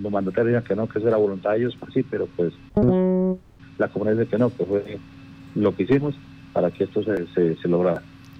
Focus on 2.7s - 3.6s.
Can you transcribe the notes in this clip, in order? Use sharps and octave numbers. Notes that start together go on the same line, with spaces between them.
G#3
B2
F#3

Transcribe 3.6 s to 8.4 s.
la comunidad dice que no, que fue lo que hicimos para que esto se, se, lograra.